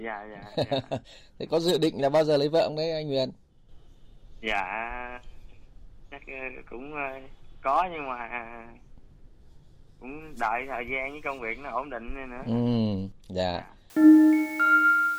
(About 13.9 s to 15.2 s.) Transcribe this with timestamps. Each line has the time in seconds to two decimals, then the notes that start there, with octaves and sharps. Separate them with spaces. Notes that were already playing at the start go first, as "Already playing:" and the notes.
13.96 D#4
14.33 C#7
14.60 F6